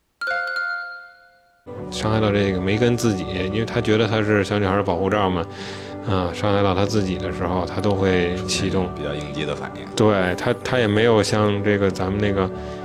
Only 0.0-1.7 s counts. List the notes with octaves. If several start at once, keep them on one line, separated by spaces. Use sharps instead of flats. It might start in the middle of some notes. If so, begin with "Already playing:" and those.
F6
C5 F5 F#6
F#6
F6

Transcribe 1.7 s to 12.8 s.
伤害到这个梅根自己，因为他觉得他是小女孩的保护罩嘛，啊，伤害到他自己的时候，他都会启动比较应激的反应。对他，他也没有像这个咱们那个